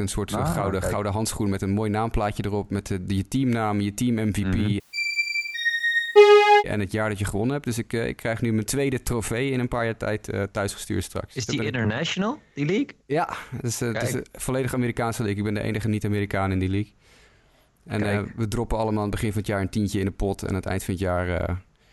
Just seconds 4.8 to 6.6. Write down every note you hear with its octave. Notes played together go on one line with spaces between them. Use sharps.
D7
A#6
G#4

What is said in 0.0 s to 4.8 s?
Een soort, ah, gouden, gouden handschoen met een mooi naamplaatje erop. Met de, je teamnaam, je team MVP mhm.